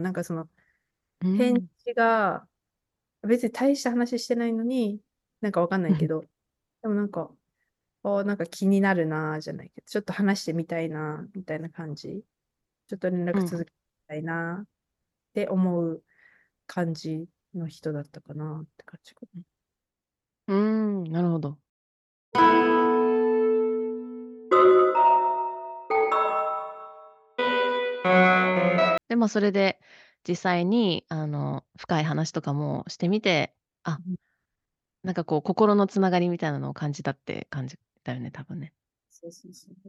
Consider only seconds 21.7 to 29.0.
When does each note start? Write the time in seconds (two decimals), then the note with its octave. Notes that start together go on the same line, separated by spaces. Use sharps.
22.35 B3 E4 A4
24.51 F#4 C5 D#5 D#6 E6
24.95 E5 A#5
25.90 A4 G5 A5
26.11 D#5 B5 C#6 E6
27.39 B4
28.05 F#3
28.56 F3
28.78 E5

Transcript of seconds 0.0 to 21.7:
なんかそのうん返事が別に大した話してないのに、なんかわかんないけど、でもなんか、あなんか気になるなーじゃないけど、ちょっと話してみたいなーみたいな感じ。ちょっと連絡続けたいなーって思う感じの人だったかなって感じかな。うーん、なるほど。